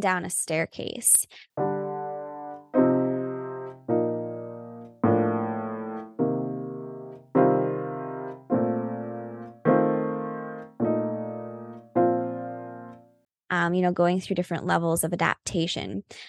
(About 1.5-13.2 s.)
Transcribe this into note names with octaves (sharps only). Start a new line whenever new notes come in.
D3 G3 D4
C3 F3 C4 D#4
A#2 F3 A#3 D#4
A2 F3 A#3 D4
C3 D#3 A#3
C3 D#3 G3 C4 F4
A#2 A3 C4 F4
D#3 A3 C4 F4
A#2 A3 D#4
A#2 F3 C4 F4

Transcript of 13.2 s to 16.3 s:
Um, you know, going through different levels of adaptation.